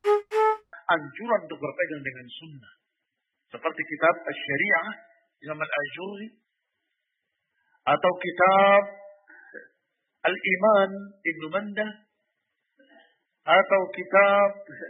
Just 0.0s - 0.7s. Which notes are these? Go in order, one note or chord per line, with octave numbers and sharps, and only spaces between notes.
G#4
A4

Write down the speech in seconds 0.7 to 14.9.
anjuran untuk berpegang dengan sunnah. Seperti kitab syariah Imam Al-Ajuri atau kitab Al-Iman Ibnu Mandah atau kitab